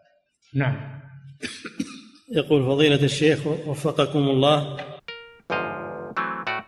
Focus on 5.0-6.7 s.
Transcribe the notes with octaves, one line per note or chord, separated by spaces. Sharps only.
A#4
G1 E2 G#2 F3 D#5 F5
E3 F#3 A3 C4
A2 A3 F#4 D5